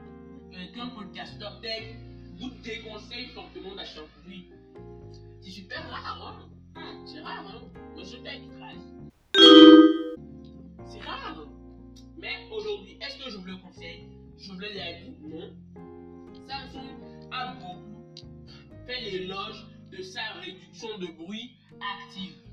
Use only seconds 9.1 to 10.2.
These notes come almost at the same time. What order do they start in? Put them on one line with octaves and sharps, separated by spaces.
G4 E4 B4 D#4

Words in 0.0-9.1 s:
qu podcasteur tech vous déconseille fortement d'acheter un produit. C'est super rare, hein? Hum, c'est rare, hein? Monsieur Tech,